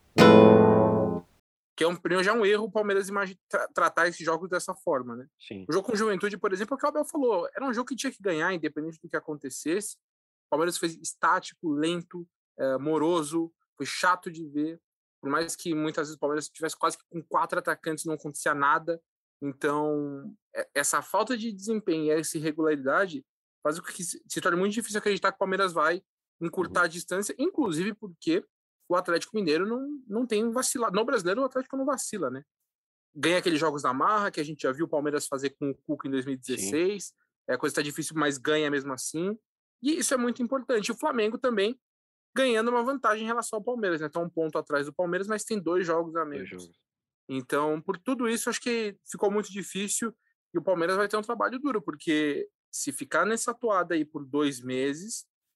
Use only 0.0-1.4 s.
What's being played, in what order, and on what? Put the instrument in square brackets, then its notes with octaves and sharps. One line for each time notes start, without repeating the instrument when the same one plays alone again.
[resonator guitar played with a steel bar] F2 G#3 B4 [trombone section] A2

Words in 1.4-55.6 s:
Que é um, primeiro, já é um erro o Palmeiras tra- tratar esses jogos dessa forma, né? Sim. O jogo com Juventude, por exemplo, é o que o Abel falou, era um jogo que tinha que ganhar, independente do que acontecesse. O Palmeiras fez estático, lento, eh, moroso, foi chato de ver. Por mais que muitas vezes o Palmeiras tivesse quase que com quatro atacantes não acontecia nada. Então, é- essa falta de desempenho e essa irregularidade faz com que se se torne muito difícil acreditar que o Palmeiras vai encurtar a distância, inclusive porque o Atlético Mineiro não, não tem vacilado. No brasileiro, o Atlético não vacila, né? Ganha aqueles jogos na marra, que a gente já viu o Palmeiras fazer com o Cuca em 2016. É, a coisa está difícil, mas ganha mesmo assim. E isso é muito importante. O Flamengo também ganhando uma vantagem em relação ao Palmeiras, né? Está um ponto atrás do Palmeiras, mas tem dois jogos a menos. jogos. Então, por tudo isso, acho que ficou muito difícil e o Palmeiras vai ter um trabalho duro, porque se ficar nessa toada aí por dois meses,